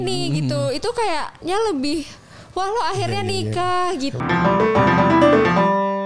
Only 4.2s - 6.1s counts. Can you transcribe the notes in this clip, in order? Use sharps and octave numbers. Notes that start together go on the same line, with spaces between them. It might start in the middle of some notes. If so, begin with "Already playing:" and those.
Already playing: E1 D2 C3 E3
F3
G3
A3
E1 E2 C3 G3
F3
G3
E4
D4
A3
F3
G3